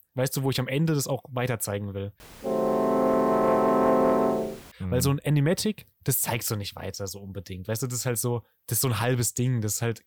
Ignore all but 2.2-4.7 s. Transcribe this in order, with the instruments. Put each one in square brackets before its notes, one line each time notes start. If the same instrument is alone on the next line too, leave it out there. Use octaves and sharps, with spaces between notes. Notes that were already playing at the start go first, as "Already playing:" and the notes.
[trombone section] C3 D#3 F#3 A3 C4